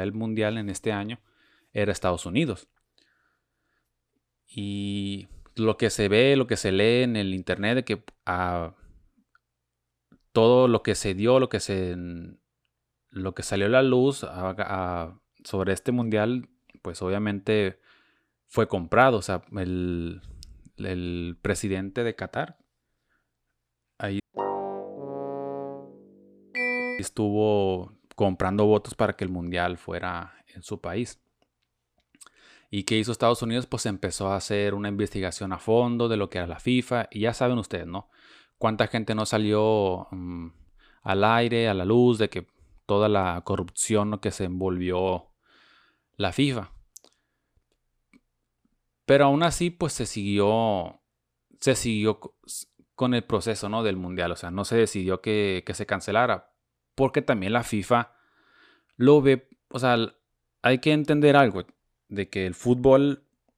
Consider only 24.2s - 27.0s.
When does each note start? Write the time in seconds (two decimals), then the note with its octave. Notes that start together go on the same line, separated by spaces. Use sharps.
24.37 G1 G2 G3 A#5
24.98 C#3
26.55 B3 B6 D7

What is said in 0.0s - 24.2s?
el mundial en este año era Estados Unidos. Y lo que se ve, lo que se lee en el internet, de que ah, todo lo que se dio, lo que se lo que salió a la luz sobre este mundial, pues obviamente fue comprado. O sea, el, el presidente de Qatar. Ahí